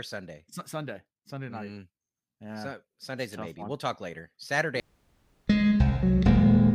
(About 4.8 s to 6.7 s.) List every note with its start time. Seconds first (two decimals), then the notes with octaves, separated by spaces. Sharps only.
5.49 G#3
5.80 C2
6.03 F#3
6.25 D#1 G#3 A#3